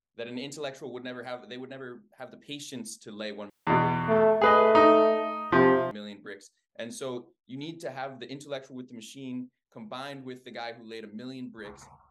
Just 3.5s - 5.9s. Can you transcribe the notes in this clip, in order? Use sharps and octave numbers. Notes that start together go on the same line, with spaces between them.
E2 B2
A3
A3 G#4 B4 D#5
D#4
C3 F3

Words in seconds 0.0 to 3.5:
that an intellectual would never have they would never have the patience to lay 1